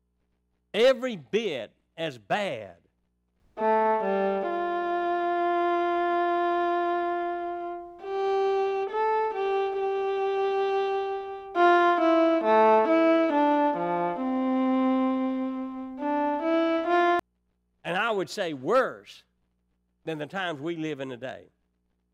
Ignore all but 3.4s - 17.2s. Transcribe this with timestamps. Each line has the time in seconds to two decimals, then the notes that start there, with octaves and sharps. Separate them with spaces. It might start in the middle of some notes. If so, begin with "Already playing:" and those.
3.60 A3
4.04 G3
4.49 F4
8.03 G4
8.90 A4
9.35 G4
9.80 G4
11.57 F4
12.01 E4
12.45 A3
12.89 E4
13.33 D4
13.78 F3
14.22 C4
15.99 D4
16.43 E4
16.88 F4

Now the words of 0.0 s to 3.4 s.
Every bit as bad,